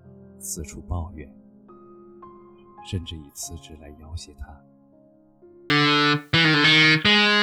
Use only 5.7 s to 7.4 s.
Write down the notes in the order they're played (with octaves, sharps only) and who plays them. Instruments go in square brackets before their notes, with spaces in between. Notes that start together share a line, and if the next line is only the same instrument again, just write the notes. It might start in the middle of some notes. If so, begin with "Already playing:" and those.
Already playing: [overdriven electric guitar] D3
E3
D#3
D3
D#3
G#3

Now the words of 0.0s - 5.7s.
四处抱怨，甚至以辞职来要挟他。